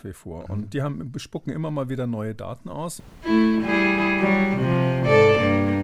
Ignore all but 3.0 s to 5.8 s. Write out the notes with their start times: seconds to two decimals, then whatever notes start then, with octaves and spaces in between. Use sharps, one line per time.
3.24 A3 E4
3.61 G3 E4 G#4
4.19 F#3 G3
4.57 C3 F3
5.05 G#2 A4 D5
5.39 G2 A#3